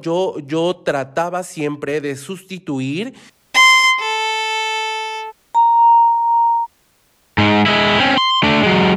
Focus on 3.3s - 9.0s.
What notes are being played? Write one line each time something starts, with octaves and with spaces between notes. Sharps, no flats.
C6
A4
A#5
G#2 G#3
G#3 E4
C4 C#4
C6
A3 D4
F#3 G#3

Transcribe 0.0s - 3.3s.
Yo, yo trataba siempre de sustituir